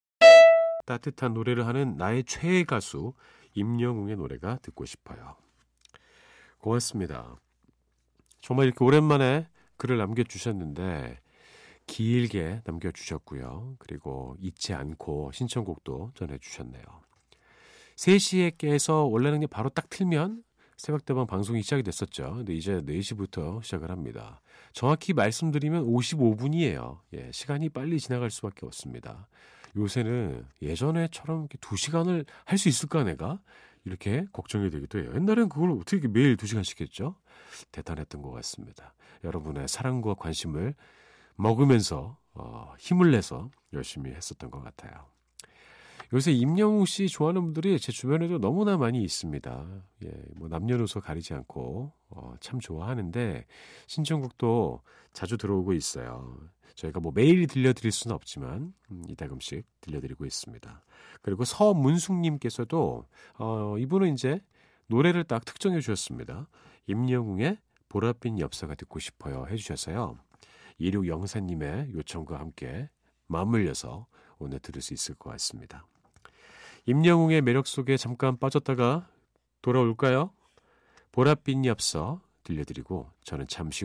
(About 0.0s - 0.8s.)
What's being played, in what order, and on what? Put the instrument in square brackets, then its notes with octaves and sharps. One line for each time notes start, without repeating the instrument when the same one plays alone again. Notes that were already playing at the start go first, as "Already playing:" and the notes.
[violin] E5